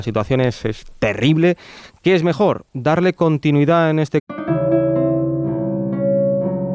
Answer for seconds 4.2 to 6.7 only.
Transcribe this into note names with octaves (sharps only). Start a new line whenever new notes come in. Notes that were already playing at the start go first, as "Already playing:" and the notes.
D4
D#4
D#2 C#3 E3 E4
E4
C4
C#2 B2 G3
C#4
C#2 C#3 F#3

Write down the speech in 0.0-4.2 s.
situación es, terrible, ¿qué es mejor? ¿Darle continuidad en este